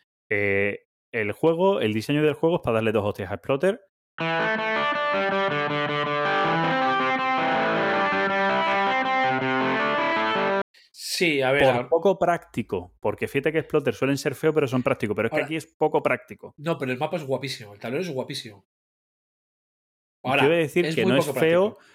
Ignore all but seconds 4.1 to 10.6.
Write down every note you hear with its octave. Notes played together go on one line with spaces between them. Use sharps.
E3
A3
A3
D4
D4
G3
G3
D3
D3
D3
D3
G4
E3
C4
G4
C4
C4
E3
A2
G3
D4
G3
G3
E4
G3
C4
C4
C3
C3
A3
D4
E4
A4
G3